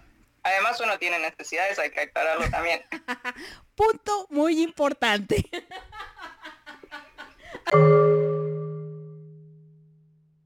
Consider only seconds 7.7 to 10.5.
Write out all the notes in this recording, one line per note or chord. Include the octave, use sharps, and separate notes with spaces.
D#3 G#4 D5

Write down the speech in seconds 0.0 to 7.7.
Además uno tiene necesidades, hay que aclararlo también. punto muy importante.